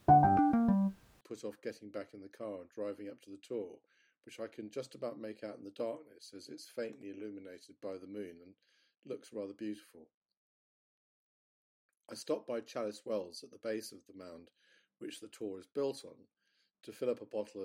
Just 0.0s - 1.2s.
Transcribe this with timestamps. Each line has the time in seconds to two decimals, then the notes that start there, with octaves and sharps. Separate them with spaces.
0.08 D3 F#5
0.23 G2 G5
0.39 D4
0.53 A#3
0.68 G3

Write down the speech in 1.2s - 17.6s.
put off getting back in the car and driving up to the tor, which I can just about make out in the darkness as it's faintly illuminated by the moon and looks rather beautiful. I stop by Chalice Wells at the base of the mound which the tor is built on to fill up a bottle